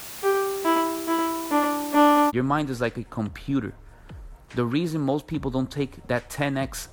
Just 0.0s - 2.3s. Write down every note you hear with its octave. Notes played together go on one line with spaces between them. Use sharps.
G4
E4
E4
D4
D4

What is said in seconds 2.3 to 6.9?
Your mind is like a computer. The reason most people don't take that 10x